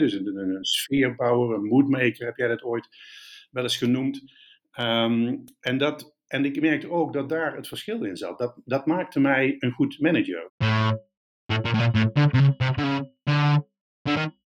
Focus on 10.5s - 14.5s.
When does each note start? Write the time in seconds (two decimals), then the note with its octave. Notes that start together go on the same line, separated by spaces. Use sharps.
10.62 A2
11.50 A2
11.65 A#2
11.74 A2
11.80 A#2
11.95 A2
12.17 D3
12.34 C3
12.39 C#3
12.61 C3
12.78 D3
12.83 C#3
13.27 D3
14.07 D3
14.17 D#3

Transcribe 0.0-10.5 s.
Dus een, een sfeerbouwer, een moodmaker, heb jij dat ooit wel eens genoemd. Um, en, dat, en ik merkte ook dat daar het verschil in zat. Dat, dat maakte mij een goed manager.